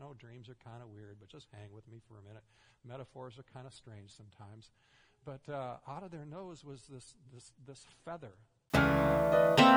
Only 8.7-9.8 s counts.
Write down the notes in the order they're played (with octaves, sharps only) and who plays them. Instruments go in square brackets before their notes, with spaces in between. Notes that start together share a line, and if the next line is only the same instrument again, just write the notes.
[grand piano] C#2 F6 [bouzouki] D3 E3 A3
[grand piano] B4 D5 D#5
[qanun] A#3 C4 E5 [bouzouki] A4